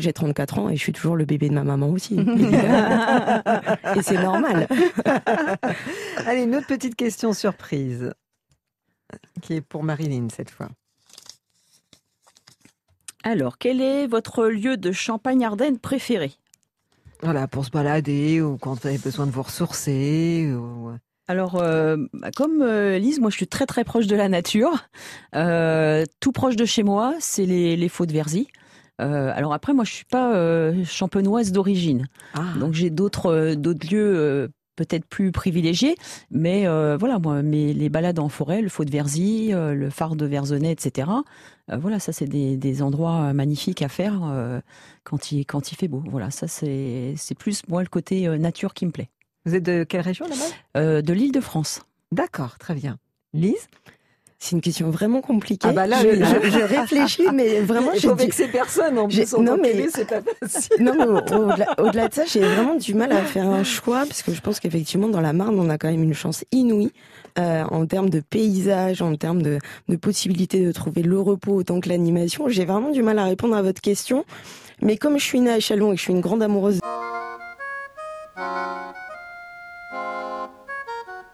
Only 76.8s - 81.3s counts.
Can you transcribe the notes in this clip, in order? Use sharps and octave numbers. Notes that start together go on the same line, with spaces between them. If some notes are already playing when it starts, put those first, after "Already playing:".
A#3 F4 D#5
F5
F5
F#5
F5
C#5
D#5
F#3 C#4 F4 F#5
F#5
F#5
F#5
D#5
F5
G#3 C4 F4
C#5
A#4
F#4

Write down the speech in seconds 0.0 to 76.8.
j'ai 34 ans et je suis toujours le bébé de ma maman aussi. et c'est normal. Allez, une autre petite question surprise qui est pour Marilyn cette fois. Alors, quel est votre lieu de Champagne-Ardenne préféré? Voilà, pour se balader ou quand vous avez besoin de vous ressourcer. Euh. Alors, euh, comme euh, Lise, moi je suis très très proche de la nature. tout proche de chez moi, c'est les, les Faux de Verzy. alors après, moi je suis pas champenoise d'origine, ah. donc j'ai d'autres d'autres lieux peut-être plus privilégié, mais euh, voilà, moi, mais les balades en forêt, le Faux de Verzy, euh, le phare de Verzonnet, etc. Euh, voilà, ça c'est des, des, endroits magnifiques à faire quand il quand il fait beau. Voilà, ça c'est c'est plus moi le côté nature qui me plaît. Vous êtes de quelle région là-bas? De l'Île-de-France. D'accord, très bien. Lise? C'est une question vraiment compliquée. Ah bah là, je, je, je réfléchis, mais vraiment, j'ai vexer personne en plus. Non mais c'est pas facile. Non mais au-delà de ça, j'ai vraiment du mal à faire un choix parce que je pense qu'effectivement dans la Marne, on a quand même une chance inouïe euh, en termes de paysage, en termes de, de possibilité de trouver le repos autant que l'animation. J'ai vraiment du mal à répondre à votre question. Mais comme je suis née à Chalon et que je suis une grande amoureuse